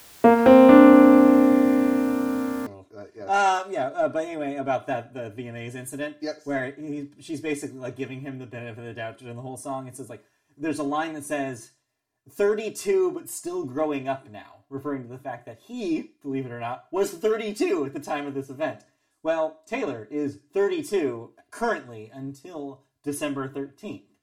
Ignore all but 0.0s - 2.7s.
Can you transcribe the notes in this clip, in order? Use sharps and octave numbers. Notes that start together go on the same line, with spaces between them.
A#3
C4
D4